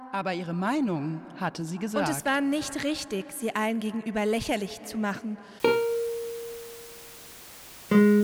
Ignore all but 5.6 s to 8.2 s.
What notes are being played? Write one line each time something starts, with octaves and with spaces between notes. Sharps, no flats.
A#4
G#3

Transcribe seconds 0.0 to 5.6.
Aber ihre Meinung hatte sie gesagt. Und es war nicht richtig, sie allen gegenüber lächerlich zu machen,